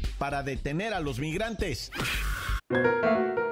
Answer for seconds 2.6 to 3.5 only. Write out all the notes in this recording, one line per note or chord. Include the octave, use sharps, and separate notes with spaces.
B2 C5 G#6
A#4
A3 A#3 F5
F#4
A#4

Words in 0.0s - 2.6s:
para detener a los migrantes.